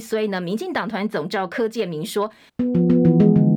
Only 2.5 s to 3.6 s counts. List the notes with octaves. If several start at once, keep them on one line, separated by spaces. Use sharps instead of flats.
B3
F3
B3
E3
G#3
D3